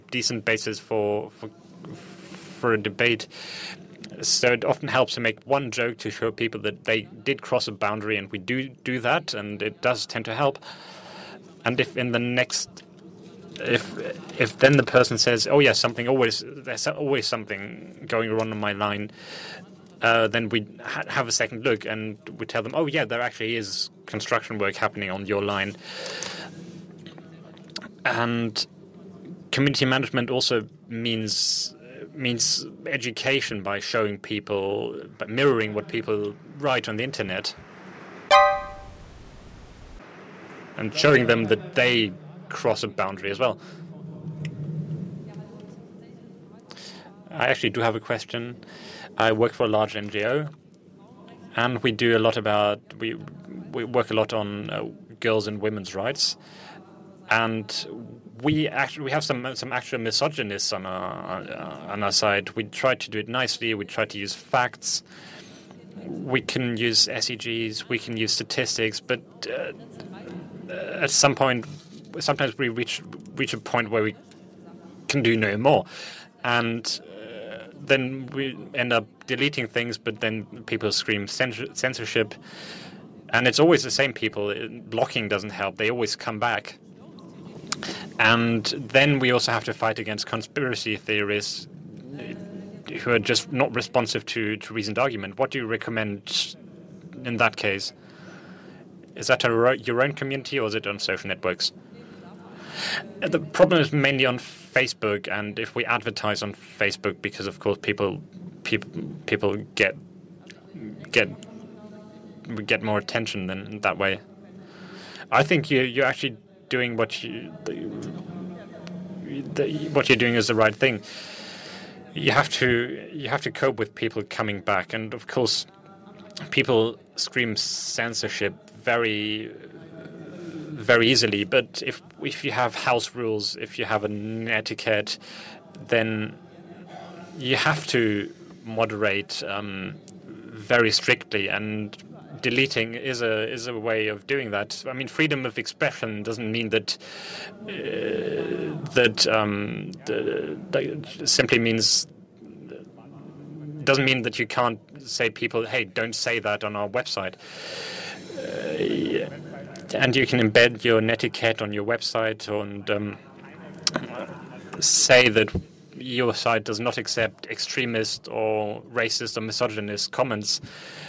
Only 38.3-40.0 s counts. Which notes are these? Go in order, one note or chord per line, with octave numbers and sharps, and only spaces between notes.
D5 G5 C6 D#6 B6